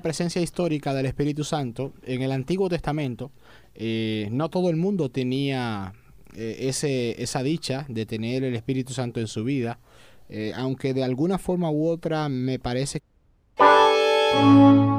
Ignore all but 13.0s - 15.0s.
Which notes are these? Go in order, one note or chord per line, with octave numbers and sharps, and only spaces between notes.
D4 G4 A4 B4 G#5
A2 C#4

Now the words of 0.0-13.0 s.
presencia histórica del Espíritu Santo, en el Antiguo Testamento, eh, no todo el mundo tenía eh, ese, esa dicha de tener el Espíritu Santo en su vida. Eh, aunque de alguna forma u otra me parece